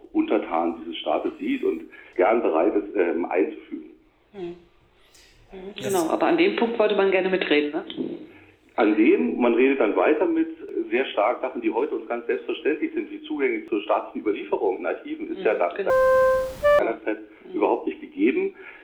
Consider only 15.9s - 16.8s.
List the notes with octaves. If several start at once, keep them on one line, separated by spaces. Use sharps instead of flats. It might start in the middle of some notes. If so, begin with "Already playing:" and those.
Already playing: C5
D5